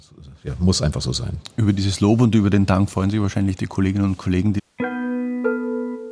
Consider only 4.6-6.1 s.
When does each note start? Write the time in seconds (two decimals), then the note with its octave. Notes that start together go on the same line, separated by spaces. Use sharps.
4.80 B3 D#4 B4 F#5 G6
5.44 A4 B4 A5